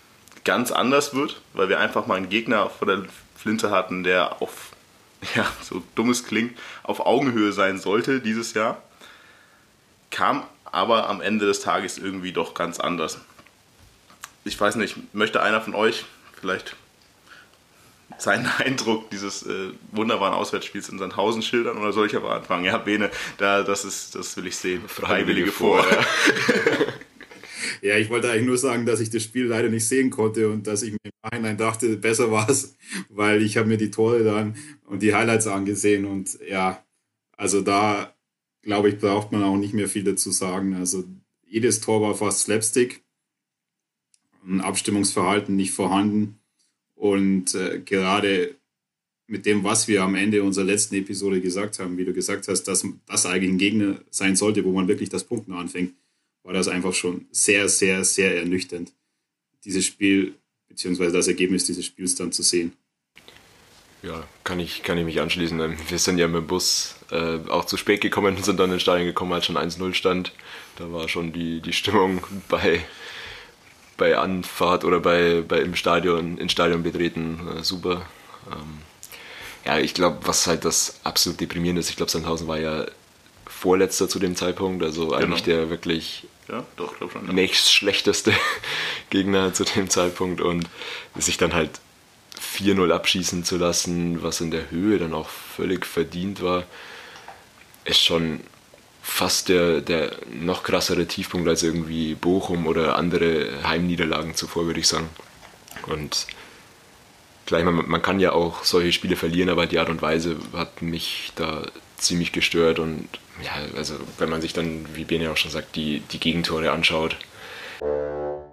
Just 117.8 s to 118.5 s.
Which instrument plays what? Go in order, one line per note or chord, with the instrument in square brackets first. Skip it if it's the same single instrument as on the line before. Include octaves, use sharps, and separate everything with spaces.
[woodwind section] D2